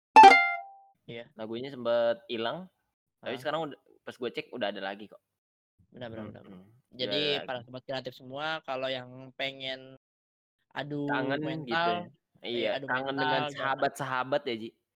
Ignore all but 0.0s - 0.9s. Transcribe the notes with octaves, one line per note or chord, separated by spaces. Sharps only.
A5
G4
F5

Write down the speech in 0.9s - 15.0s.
Iya. Lagunya sempat hilang. Tapi Ah. sekarang udah pas gue cek udah ada lagi kok. Benar, benar, benar. Mm-mm. Jadi Udah para sobat kreatif semua, kalau yang pengen adu kangen gitu. mental, ya. Iya, adu kangen mental, dengan sahabat-sahabat ya, Ji.